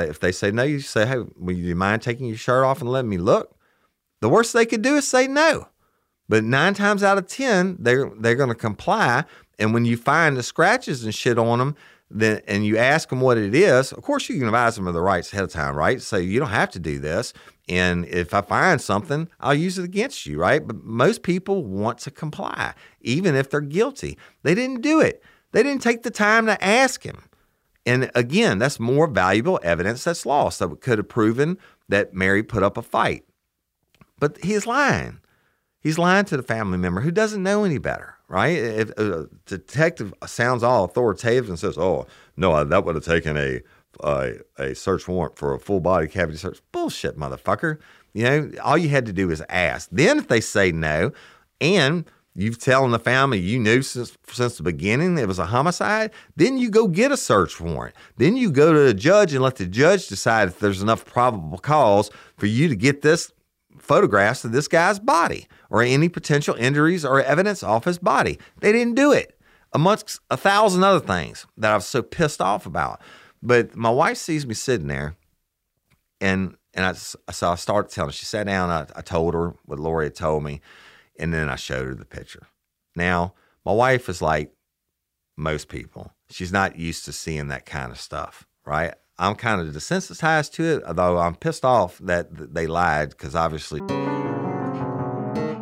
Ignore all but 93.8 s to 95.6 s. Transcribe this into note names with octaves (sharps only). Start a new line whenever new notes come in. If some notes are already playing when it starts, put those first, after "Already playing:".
Already playing: G3
C#3 B3
D4
A#2
F#3
C4
B2
B2
G#3
D#3 A3